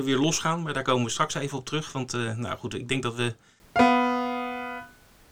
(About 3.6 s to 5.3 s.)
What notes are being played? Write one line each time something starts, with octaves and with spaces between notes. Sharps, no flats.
B3 F5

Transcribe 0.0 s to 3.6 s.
weer losgaan. Maar daar komen we straks even op terug. Want eh, nou goed, ik denk dat we